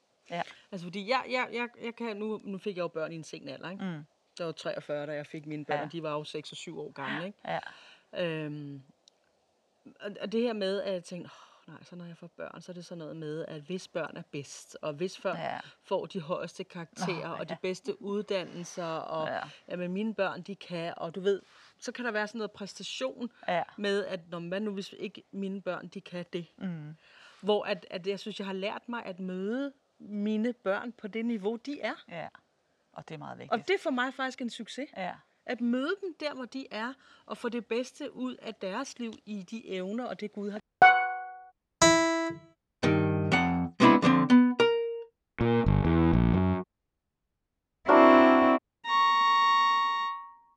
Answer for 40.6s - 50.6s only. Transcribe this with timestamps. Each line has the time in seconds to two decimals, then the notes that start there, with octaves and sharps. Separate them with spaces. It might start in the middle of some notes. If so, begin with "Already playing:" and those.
40.82 F#5
41.82 E4
42.83 G2 D#3
43.32 F2 F#5
43.80 G#3 B3 C4 D4 E4 B5
44.02 D3 F3 A#3 C4
44.30 B3
44.60 A#4
45.41 A#2
45.66 G1
45.85 E2
46.13 A#1
46.33 F#2
47.88 C4 D4 E4 F#4 A#4
48.86 A#5 C#6